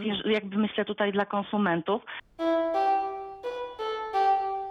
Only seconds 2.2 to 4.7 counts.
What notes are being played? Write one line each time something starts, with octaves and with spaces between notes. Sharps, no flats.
E4
G4
B4
A4
G4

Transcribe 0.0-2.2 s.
jest, jakby myślę tutaj dla konsumentów,